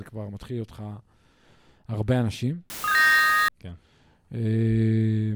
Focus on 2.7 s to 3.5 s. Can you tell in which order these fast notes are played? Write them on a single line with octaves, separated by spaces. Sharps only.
D#6 G#6 G6 A#6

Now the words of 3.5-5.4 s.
כן. אה,